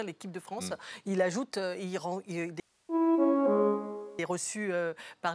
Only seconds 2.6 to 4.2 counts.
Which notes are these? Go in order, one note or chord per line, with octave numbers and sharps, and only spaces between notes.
E4
C#4
G#3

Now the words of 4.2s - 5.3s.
est reçu euh, par